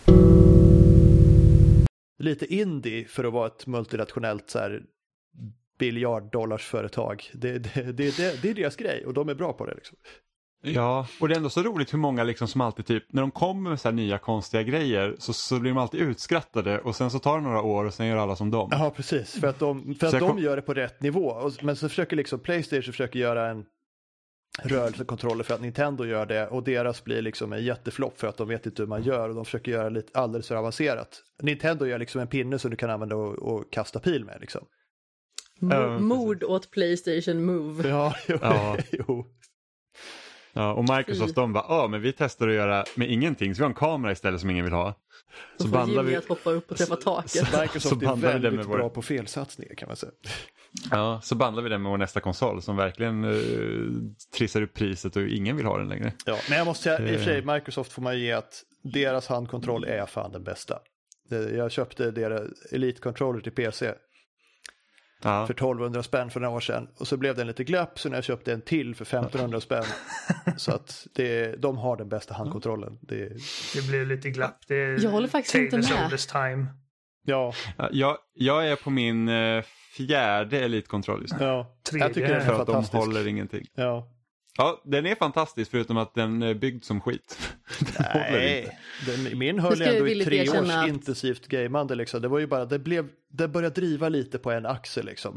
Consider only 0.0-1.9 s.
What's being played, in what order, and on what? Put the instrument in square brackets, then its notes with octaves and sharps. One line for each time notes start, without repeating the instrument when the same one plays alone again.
[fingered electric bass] D1 G1 E3 F#3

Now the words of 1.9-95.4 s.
lite indie för att vara ett multinationellt så här biljarddollarsföretag. Det, det, det, det, är deras grej och de är bra på det. Liksom. Ja, och det är ändå så roligt hur många liksom som alltid typ, när de kommer med så här nya konstiga grejer så, så blir de alltid utskrattade och sen så tar det några år och sen gör alla som dem. Ja, precis. För att de, för att de kom- gör det på rätt nivå. Och, men så försöker liksom Playstation försöker göra en rörelsekontroller för att Nintendo gör det och deras blir liksom en jätteflopp för att de vet inte hur man gör och de försöker göra lite alldeles för avancerat. Nintendo gör liksom en pinne som du kan använda och, och kasta pil med liksom. Mo- Ja, mord åt Playstation Move. Ja, jo. Ja. jo. Ja, och Microsoft de bara, ja men vi testar att göra med ingenting så vi har en kamera istället som ingen vill ha. Så Så får bandlar Jimmy vi, att hoppa upp och träffa taket. Så Microsoft är vi det väldigt med vår- bra på felsatsningar kan man säga. ja, så bandlar vi den med vår nästa konsol som verkligen uh, trissar upp priset och ingen vill ha den längre. Ja, men jag måste säga, i och för sig, Eh. Microsoft får man ge att deras handkontroll är fan den bästa. Det- Jag köpte deras Elite Controller till PC Ja. för 1200 spänn för några år sedan. Och så blev det en lite glapp så när jag köpte en till för 1500 spänn. så att det, de har den bästa handkontrollen. Det, Det blir lite glapp. Det är Jag håller faktiskt inte med. time. ja, Ja, Jag, jag är på min eh, fjärde Elite-kontroll just nu. ja. Tredje jag tycker den här. För är att de håller ingenting. Ja. Ja, den är fantastisk förutom att den är byggd som skit. Den. Nej, den, min höll ändå i tre års att- intensivt gamande. Liksom. Det var ju bara, det, blev, det började driva lite på en axel liksom.